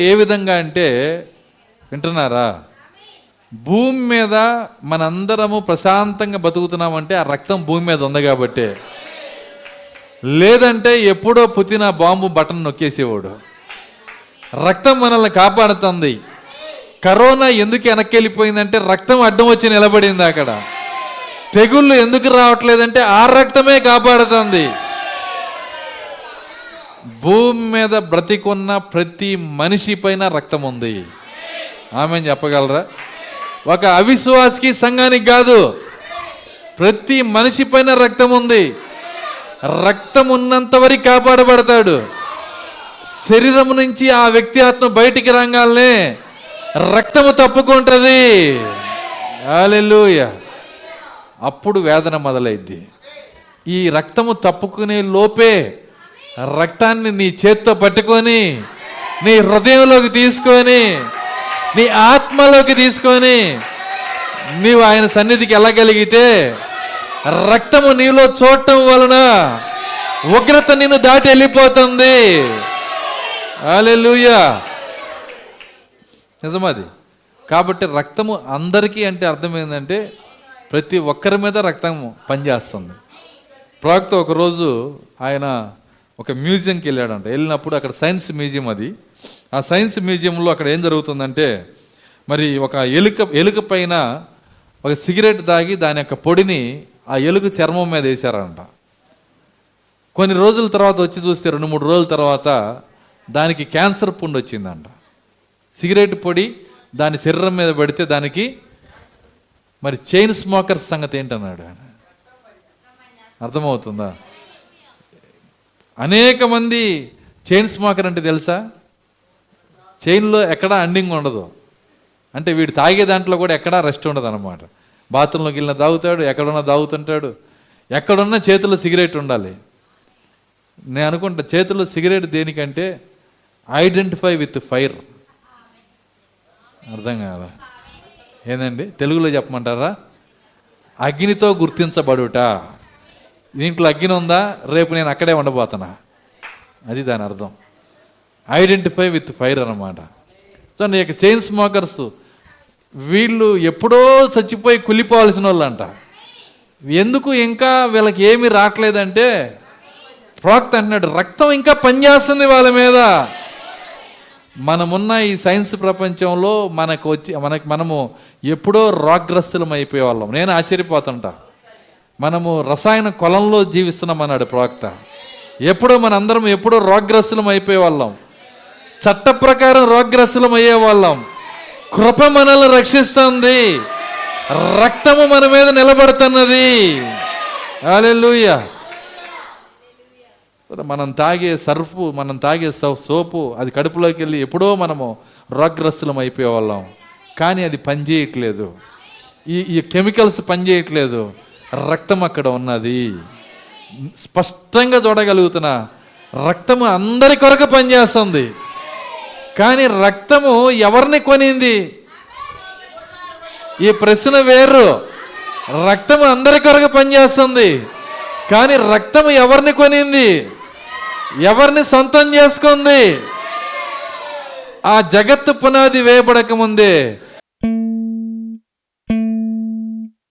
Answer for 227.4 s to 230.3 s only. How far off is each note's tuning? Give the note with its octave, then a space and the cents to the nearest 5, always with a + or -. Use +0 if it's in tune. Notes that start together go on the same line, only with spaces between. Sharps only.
A3 +40
A3 +20